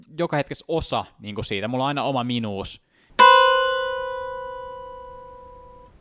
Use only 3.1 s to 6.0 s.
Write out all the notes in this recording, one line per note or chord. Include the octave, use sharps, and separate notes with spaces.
B4 C5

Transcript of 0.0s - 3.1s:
joka hetkessä osa niin kuin siitä, mulla on aina oma minuus,